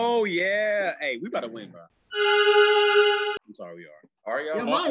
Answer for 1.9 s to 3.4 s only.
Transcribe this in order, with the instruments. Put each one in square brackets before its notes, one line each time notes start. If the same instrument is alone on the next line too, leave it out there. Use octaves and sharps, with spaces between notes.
[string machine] G#4 F6 F#6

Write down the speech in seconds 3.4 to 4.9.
I'm sorry, we are. Are y'all? Yeah, Mike.